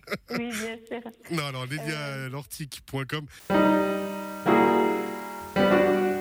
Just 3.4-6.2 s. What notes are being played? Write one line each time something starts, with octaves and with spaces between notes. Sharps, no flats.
G3 D#4
G3 A#3 E4 F#4 G#4
G3 B3
D4 F#4 D5 F#5